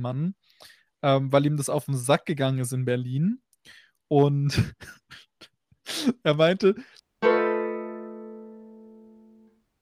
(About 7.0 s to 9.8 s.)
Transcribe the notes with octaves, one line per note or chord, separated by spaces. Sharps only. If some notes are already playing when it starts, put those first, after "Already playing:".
A3 F4 A4 B4 C5 D#5